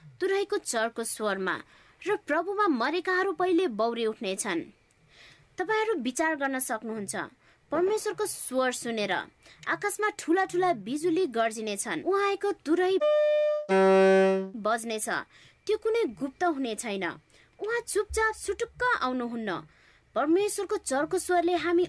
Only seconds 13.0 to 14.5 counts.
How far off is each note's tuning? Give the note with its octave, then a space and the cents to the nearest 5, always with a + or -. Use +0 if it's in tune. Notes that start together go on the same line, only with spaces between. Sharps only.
D5 +40
G3 -40